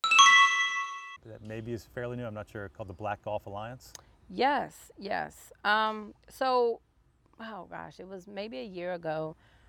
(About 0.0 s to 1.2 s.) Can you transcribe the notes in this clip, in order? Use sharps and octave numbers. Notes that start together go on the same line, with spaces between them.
E6
E7
C#6
B6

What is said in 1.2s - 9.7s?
that maybe is fairly new. I'm not sure, called the Black Golf Alliance. Yes, yes. Um, so, oh gosh, it was maybe a year ago.